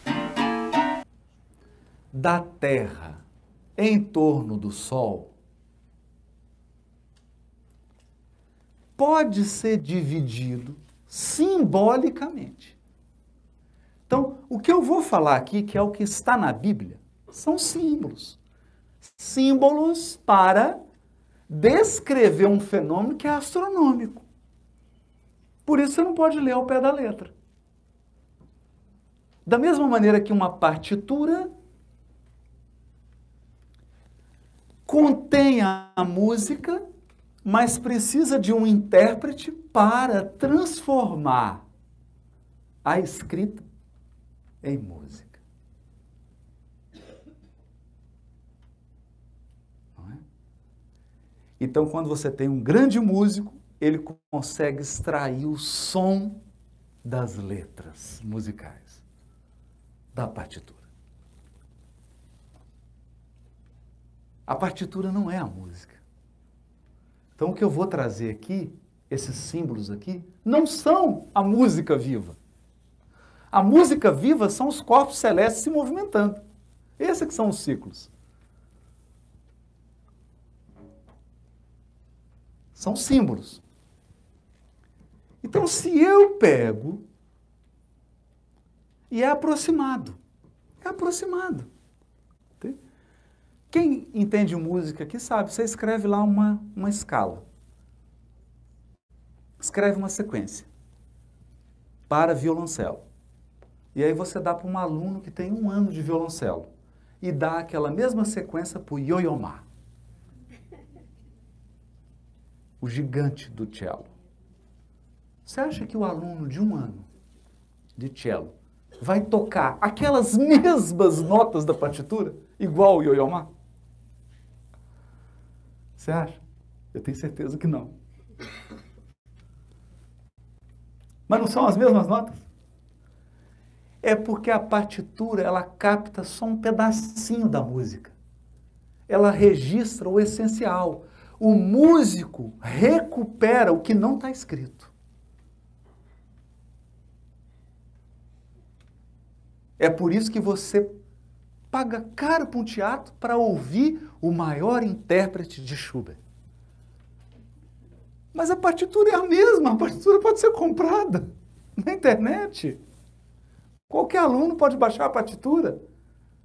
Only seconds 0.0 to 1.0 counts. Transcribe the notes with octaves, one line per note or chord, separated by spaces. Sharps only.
F3 A3 A#3 C4 D4
A#3 E4 F#4 A4 G#5
C4 D4 D#4 E5 F#5 A#5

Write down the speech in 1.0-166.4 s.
da Terra em torno do Sol pode ser dividido simbolicamente. Então, o que eu vou falar aqui, que é o que está na Bíblia, são símbolos. Símbolos para descrever um fenômeno que é astronômico. Por isso você não pode ler ao pé da letra. Da mesma maneira que uma partitura contém a música, mas precisa de um intérprete para transformar a escrita em música. Não é? Então, quando você tem um grande músico, ele consegue extrair o som das letras musicais, da partitura. A partitura não é a música. Então, o que eu vou trazer aqui, esses símbolos aqui, não são a música viva. A música viva são os corpos celestes se movimentando. Esses que são os ciclos. São símbolos. Então, se eu pego e é aproximado, é aproximado. Quem entende música aqui sabe, você escreve lá uma, uma escala. Escreve uma sequência para violoncelo. E aí você dá para um aluno que tem um ano de violoncelo e dá aquela mesma sequência para o ioiomá, o gigante do cello. Você acha que o aluno de um ano de cello vai tocar aquelas mesmas notas da partitura igual o ioiomá? Você acha? Eu tenho certeza que não. Mas não são as mesmas notas? É porque a partitura ela capta só um pedacinho da música. Ela registra o essencial. O músico recupera o que não está escrito. É por isso que você paga caro para um teatro para ouvir o maior intérprete de Schubert. Mas a partitura é a mesma, a partitura pode ser comprada na internet. Qualquer aluno pode baixar a partitura.